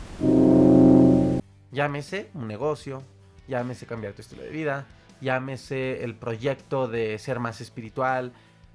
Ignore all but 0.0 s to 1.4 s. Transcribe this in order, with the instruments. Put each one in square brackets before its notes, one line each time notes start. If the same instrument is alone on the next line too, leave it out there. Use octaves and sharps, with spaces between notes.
[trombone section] F2 C3 F#3 D#4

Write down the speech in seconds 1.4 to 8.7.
Llámese un negocio, llámese cambiar tu estilo de vida, llámese el proyecto de ser más espiritual.